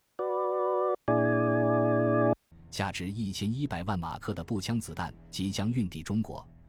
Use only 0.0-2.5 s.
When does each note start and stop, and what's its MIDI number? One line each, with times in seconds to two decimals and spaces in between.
0.19 0.94 66
0.19 0.94 71
0.19 0.94 74
1.08 2.33 46
1.08 2.33 62
1.08 2.33 64
1.08 2.33 68
1.08 2.33 74
1.08 2.33 80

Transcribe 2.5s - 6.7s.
价值一千一百万马克的步枪子弹即将运抵中国。